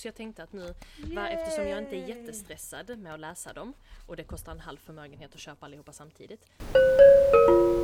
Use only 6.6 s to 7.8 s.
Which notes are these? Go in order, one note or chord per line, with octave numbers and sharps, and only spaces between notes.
C5
C#5
A#4
F4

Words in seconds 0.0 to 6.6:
Så jag tänkte att nu, va, eftersom jag inte är jättestressad med att läsa dem och det kostar en halv förmögenhet att köpa allihopa samtidigt.